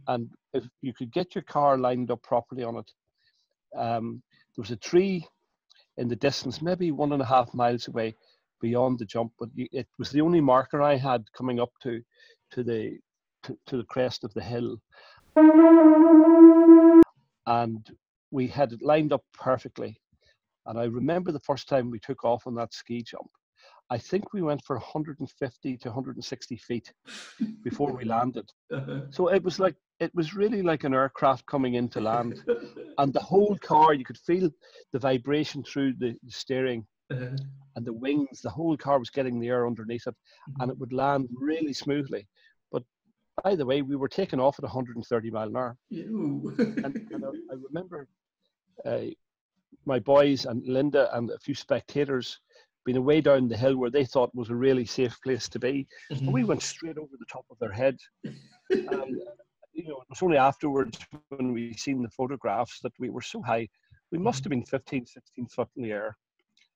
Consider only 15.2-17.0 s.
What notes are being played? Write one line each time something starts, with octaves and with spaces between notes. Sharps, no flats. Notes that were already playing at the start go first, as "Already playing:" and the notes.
D#4
D#4
E4
D#4
E4
D#4
E4
E4